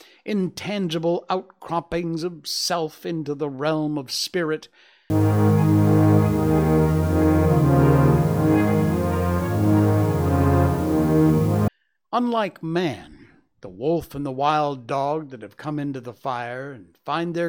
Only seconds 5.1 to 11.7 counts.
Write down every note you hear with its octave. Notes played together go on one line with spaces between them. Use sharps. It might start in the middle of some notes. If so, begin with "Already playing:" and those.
Already playing: G#2 D#3
A#4
G#2 D#3 G#4
F4
D#2 D#3 G#4
G#4
F2 D#3 A#4
G#4
D#2 C#3 F3 F4
A#4
G#2 D#3 G#4
G#4
F2 F3
A#4
G#2 D#3 C#5
A#4
F2 C#3 F3 G#4
F4
D#2 D#3 D#4
C#4
G#2 F3 G#3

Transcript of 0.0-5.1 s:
intangible outcroppings of self into the realm of spirit.